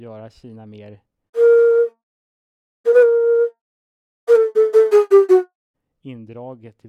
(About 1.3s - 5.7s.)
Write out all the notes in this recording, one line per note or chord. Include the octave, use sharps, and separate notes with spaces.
A#4
A#4
B4
A#4
A#4
A4
A4
A4
G#4
G4
F#4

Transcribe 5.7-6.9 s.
indraget i